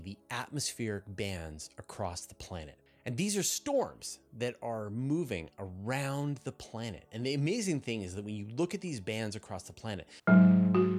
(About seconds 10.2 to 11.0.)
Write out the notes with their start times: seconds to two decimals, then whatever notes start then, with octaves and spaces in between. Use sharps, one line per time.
10.27 G#2 F#3
10.75 F#4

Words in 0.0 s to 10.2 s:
the atmospheric bands across the planet. And these are storms that are moving around the planet. And the amazing thing is that when you look at these bands across the planet,